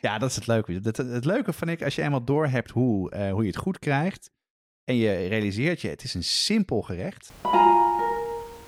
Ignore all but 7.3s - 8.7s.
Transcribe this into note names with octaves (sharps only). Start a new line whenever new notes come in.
B5
F4 G#5 A#5
A#4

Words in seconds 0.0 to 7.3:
Ja, dat is het leuke. Het, het, het leuke vind ik, als je eenmaal doorhebt hoe, eh, hoe je het goed krijgt. En je realiseert je, het is een simpel gerecht.